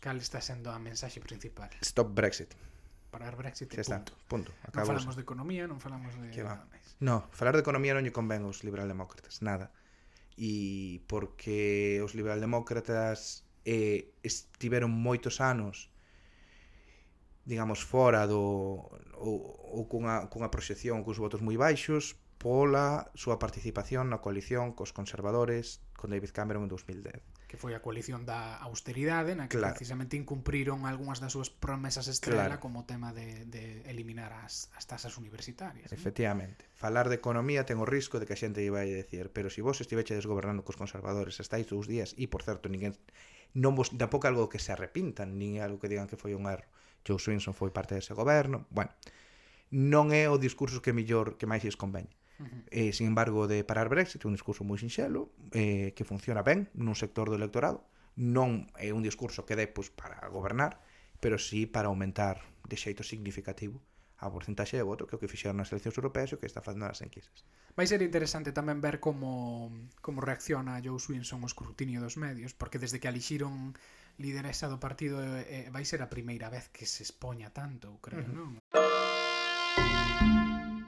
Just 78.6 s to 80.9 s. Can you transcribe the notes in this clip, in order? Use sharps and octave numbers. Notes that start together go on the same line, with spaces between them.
F4 A#4 D#5 D6
D#1 F#4
A3 D4